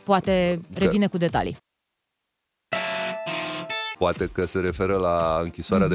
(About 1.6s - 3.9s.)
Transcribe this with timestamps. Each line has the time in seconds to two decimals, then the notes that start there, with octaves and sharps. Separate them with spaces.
2.73 F#3 A#3 E5 A5
3.27 D#3 F3
3.70 A4